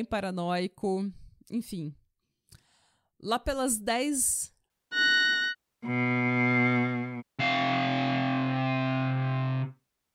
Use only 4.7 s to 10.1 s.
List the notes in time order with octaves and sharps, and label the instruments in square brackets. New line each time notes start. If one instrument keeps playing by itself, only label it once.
[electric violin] F#6 A#6
[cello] B2
[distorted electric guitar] C3 F5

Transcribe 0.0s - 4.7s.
paranoico, enfim. Lá pelas 10